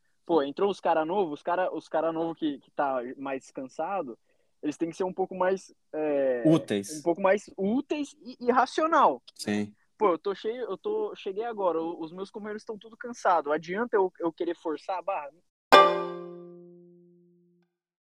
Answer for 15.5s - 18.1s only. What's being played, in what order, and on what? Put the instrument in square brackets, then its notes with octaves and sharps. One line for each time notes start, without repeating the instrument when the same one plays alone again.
[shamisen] F3 G4 D5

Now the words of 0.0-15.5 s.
Pô, entrou os cara novos, os cara, os cara novo que, que tá mais descansado, eles têm que ser um pouco mais é, úteis, um pouco mais úteis e, e racional. Sim. Pô, eu tô cheio, eu tô cheguei agora, os meus companheiros estão tudo cansados. Adianta eu, eu querer forçar a barra?